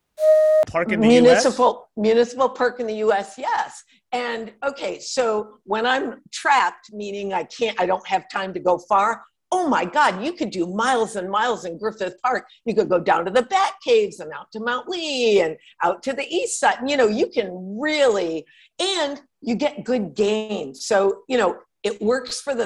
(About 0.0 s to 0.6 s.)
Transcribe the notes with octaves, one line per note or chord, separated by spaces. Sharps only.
D#5